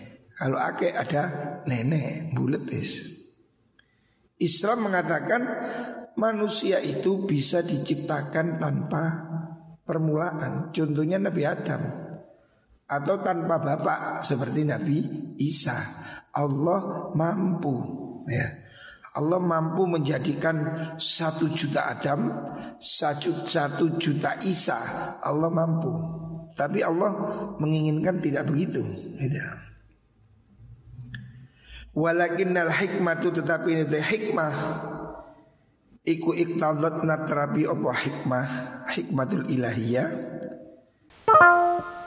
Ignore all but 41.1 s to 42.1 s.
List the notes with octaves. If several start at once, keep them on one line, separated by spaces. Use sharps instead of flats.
A4
D#5
F4